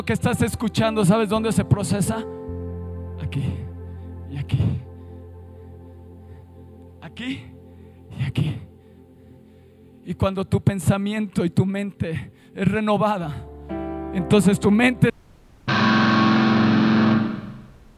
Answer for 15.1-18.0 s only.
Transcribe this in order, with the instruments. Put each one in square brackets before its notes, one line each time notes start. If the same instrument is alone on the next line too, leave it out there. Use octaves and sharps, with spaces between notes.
[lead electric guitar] C2 A2